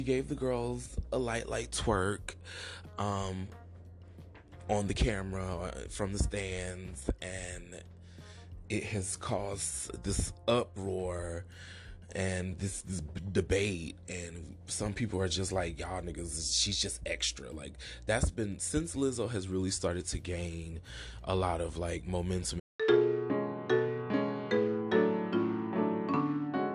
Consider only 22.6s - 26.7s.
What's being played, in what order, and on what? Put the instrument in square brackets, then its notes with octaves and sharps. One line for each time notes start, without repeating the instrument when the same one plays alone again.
[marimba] A4
[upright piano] B2 [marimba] F4 G#4
[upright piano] G#3 C#4
[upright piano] B2 [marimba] F#4 A4
[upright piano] G#3 C#4
[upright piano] A2 [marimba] G#4 B4
[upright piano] F#3 A3 D4 [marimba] F#4 A4
[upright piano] A2 [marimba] C#4 F4
[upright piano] F#3 A3 D4
[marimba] C#4
[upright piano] D3 [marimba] B3 D4
[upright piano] G#3 C#4 F#4